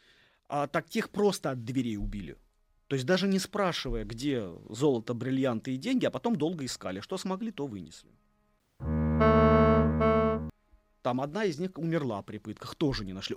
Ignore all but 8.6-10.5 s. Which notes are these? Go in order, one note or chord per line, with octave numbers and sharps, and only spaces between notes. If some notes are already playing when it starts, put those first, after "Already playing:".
D#2
A3
A3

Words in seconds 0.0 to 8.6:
А так тех просто от дверей убили. То есть даже не спрашивая, где золото, бриллианты и деньги, а потом долго искали. Что смогли, то вынесли.